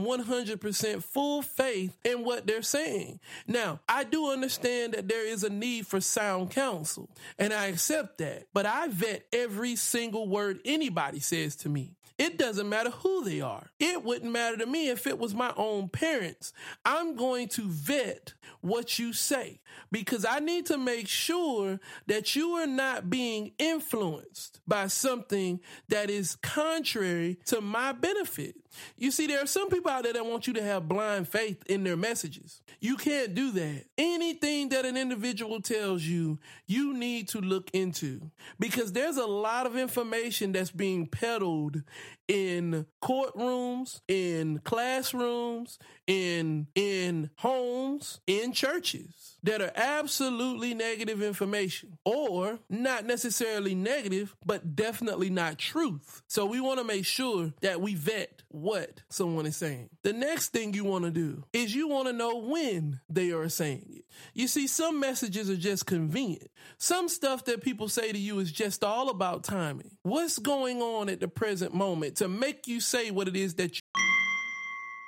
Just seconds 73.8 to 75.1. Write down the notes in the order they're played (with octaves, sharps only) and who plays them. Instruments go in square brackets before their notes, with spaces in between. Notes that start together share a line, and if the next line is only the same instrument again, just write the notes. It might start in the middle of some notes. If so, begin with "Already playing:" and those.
[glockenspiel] C#6 B6 C7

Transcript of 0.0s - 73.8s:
100% full faith in what they're saying. Now, I do understand that there is a need for sound counsel, and I accept that, but I vet every single word anybody says to me. It doesn't matter who they are. It wouldn't matter to me if it was my own parents. I'm going to vet what you say because I need to make sure that you are not being influenced by something that is contrary to my benefit. You see, there are some people out there that want you to have blind faith in their messages. You can't do that. Anything that an individual tells you, you need to look into because there's a lot of information that's being peddled in courtrooms, in classrooms, in in homes, in churches that are absolutely negative information or not necessarily negative, but definitely not truth. So we want to make sure that we vet what someone is saying. The next thing you want to do is you want to know when they are saying it. You see, some messages are just convenient. Some stuff that people say to you is just all about timing. What's going on at the present moment to make you say what it is that